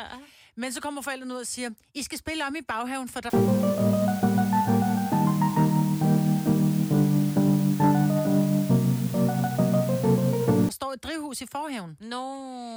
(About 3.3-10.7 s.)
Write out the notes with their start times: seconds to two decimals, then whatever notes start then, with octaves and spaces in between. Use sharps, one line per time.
3.33 A2 G3 A#3 G4
3.48 C5
3.63 D5
3.78 A2 G3 A#3 D#5
3.93 D#5
4.08 F#5
4.23 A2 G3 A#3 F#5
4.38 F#5
4.53 A5
4.67 A2 G3 A#3 G5
4.82 F#5
4.97 G5
5.12 D#3 G3 A#3 D#4 A5
5.27 C6
5.42 A#5
5.56 D#3 G3 A#3 D#4 A#5
6.01 D#3 G3 A#3 D#4 G5
6.46 D#3 G3 A#3 D#4
6.91 D3 G3 D4
7.36 D3 G3 D4
7.80 D3 G3 D4 A5
7.95 F#5
8.10 D#5
8.25 D3 G3 D4
8.69 C3 F#3 A#3
9.14 C3 F#3 A#3 D5
9.29 F#5
9.44 F#5
9.58 C3 F#3 A#3 D#5
9.74 D#5
9.89 C5
10.04 C3 F#3 A#3 A4
10.18 C5
10.33 A#4
10.48 A2 F#3 A#3 D4 A4